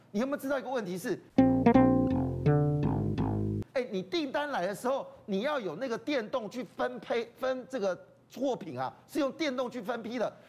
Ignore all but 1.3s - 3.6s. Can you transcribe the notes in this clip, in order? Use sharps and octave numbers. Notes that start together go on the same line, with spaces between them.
A#1 C4
A#3
A#1 C4
F1
D3
G#1
G#1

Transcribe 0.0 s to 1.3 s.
你有没有知道一个问题是？